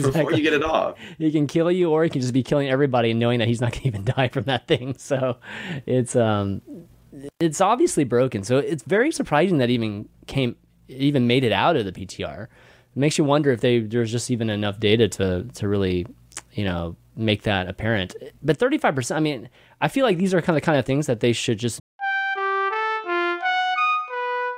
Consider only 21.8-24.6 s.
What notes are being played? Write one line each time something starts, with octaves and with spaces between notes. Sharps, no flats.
G5
G4
A4
F4
F#5
D#6
B4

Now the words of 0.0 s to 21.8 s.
before you get it off. He can kill you, or he can just be killing everybody and knowing that he's not going to even die from that thing. So it's um, it's obviously broken. So it's very surprising that even came, even made it out of the PTR. It makes you wonder if they there's just even enough data to to really, you know, make that apparent. But 35%. I mean, I feel like these are kind of the kind of things that they should just